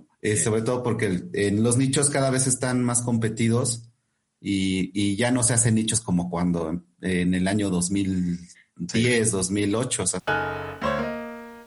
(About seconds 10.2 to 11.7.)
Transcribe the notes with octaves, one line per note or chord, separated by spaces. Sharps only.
F#1 D#4 A4 G#5 F6 F#6
D2 C5 C#5
A#3 D#5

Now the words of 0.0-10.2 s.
Eh, sobre todo porque en los nichos cada vez están más competidos y, ya no se hacen nichos como cuando en, el año 2010, 2008, o sea,